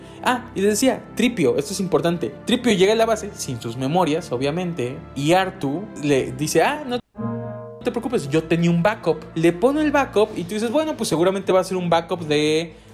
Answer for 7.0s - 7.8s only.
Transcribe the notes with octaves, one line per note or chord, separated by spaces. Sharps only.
A#2 G#3 A#3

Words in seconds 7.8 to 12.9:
te preocupes, yo tenía un backup. Le pone el backup y tú dices, bueno, pues seguramente va a ser un backup de